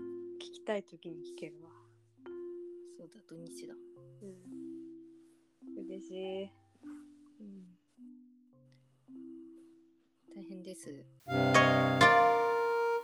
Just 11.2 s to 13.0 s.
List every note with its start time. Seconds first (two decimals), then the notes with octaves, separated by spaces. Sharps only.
11.28 G2 C3 F5
11.54 C#5 D#5
12.01 F4 A#4 D5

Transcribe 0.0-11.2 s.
聞きたい時に聞けるわ。そうだ土日だ。うん。嬉しい。うん。大変です